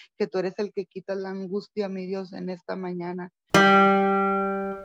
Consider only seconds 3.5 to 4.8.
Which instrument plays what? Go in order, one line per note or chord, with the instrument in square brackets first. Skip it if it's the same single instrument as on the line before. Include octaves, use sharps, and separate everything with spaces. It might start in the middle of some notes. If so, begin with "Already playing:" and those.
[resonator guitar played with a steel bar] G3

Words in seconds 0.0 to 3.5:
que tú eres el que quitas la angustia, mi Dios, en esta mañana